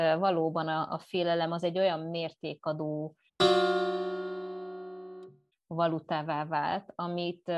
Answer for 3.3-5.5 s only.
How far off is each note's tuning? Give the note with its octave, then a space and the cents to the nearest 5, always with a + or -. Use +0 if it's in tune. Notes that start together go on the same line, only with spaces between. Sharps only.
F#3 +0 D4 +30 F4 +25